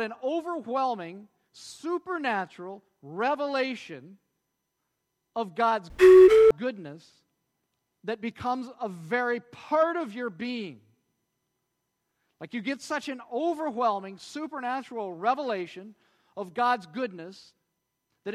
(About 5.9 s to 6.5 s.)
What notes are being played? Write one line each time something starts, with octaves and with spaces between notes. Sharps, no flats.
F#4
A4